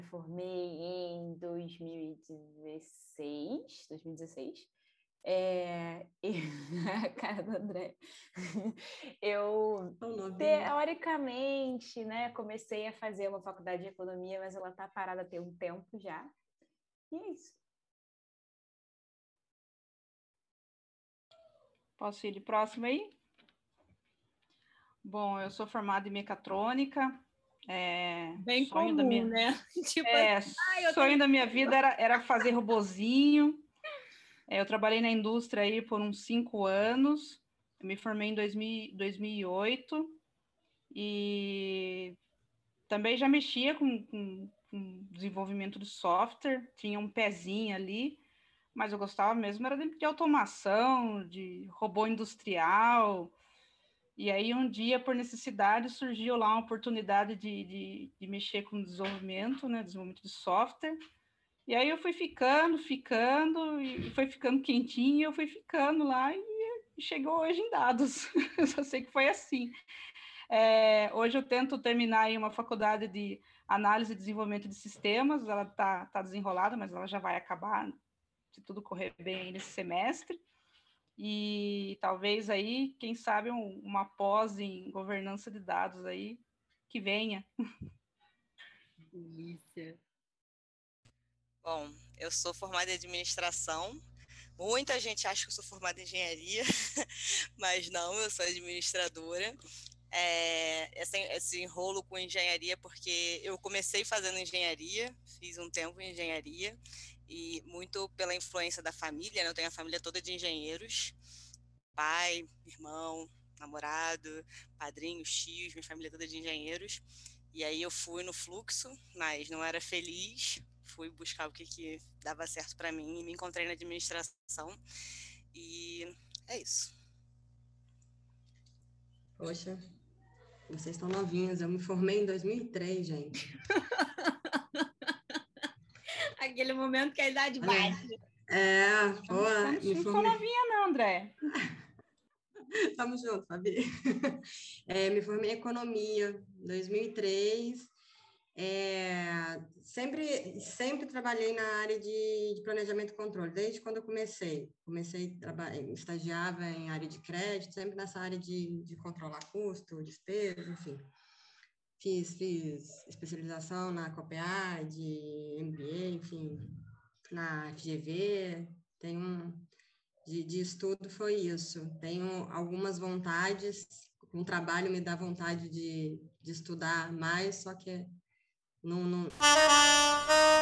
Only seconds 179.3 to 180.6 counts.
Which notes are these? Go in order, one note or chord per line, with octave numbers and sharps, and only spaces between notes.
D4
D#4
D4
D#4